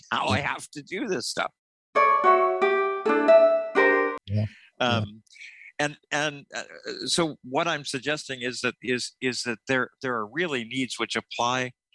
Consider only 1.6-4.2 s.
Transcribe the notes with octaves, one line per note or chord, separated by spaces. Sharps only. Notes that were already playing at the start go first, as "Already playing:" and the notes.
A4 C#5 D5
F#4 C#5 E5
G4
D4 E4 A4
E5
D4 G4 A#4 C5